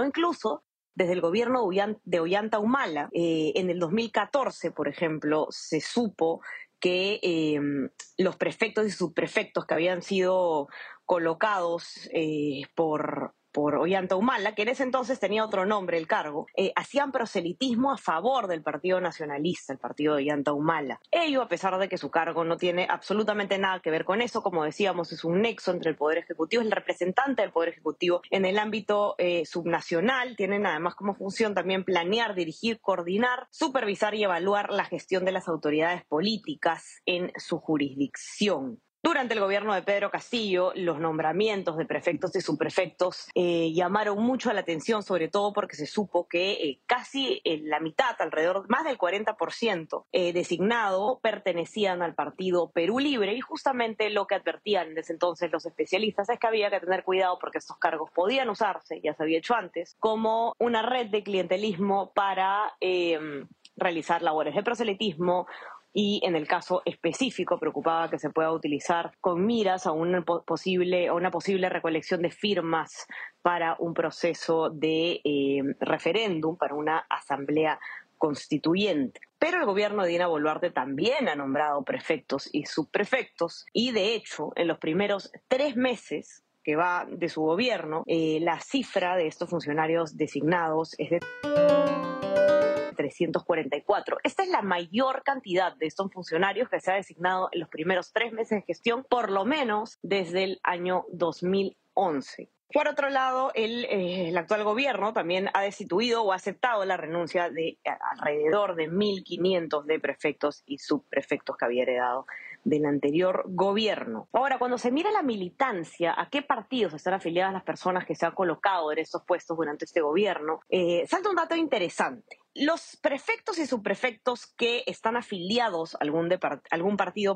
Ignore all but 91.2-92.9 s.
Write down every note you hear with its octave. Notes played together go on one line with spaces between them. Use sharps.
B4
D4
F3
C#4
C4
G4
G3
B4
D#4
A4
A4